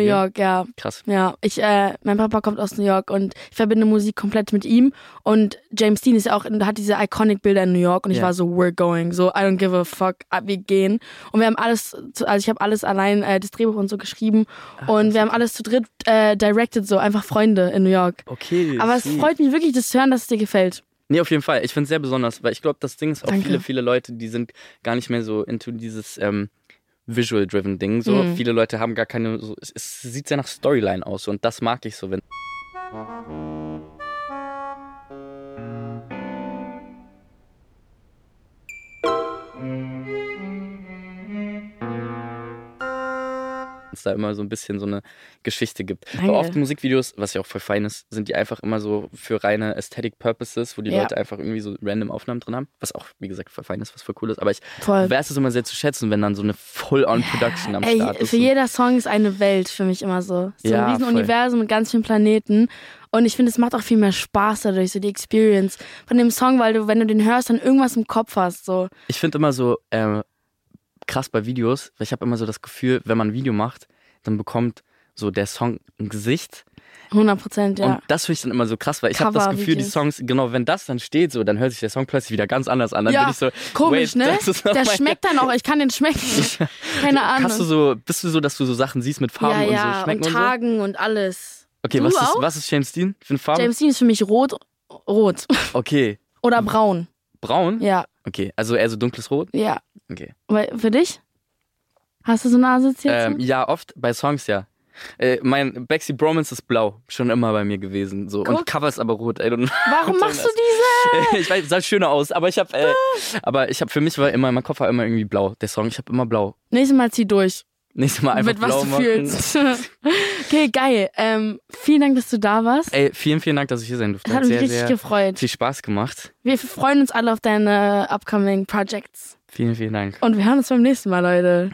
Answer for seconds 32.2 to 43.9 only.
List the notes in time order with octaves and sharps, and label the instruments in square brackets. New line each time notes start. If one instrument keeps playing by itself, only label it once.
[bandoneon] C#6
F#4
A2
A#3
D#2
D5
C#4
[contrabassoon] C#3
[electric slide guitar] A#2
[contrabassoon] C2 [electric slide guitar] B3 D4
[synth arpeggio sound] D7
[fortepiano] E4 G4 [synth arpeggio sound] A#4 C6 E6
[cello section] C3
G#4
G3
F#3
G#3
[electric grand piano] A#2 B3
[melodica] C4 [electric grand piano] F6